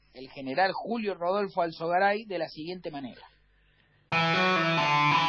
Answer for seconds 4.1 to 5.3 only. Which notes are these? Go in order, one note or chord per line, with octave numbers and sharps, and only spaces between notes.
E3
F#3
E3
D3
E3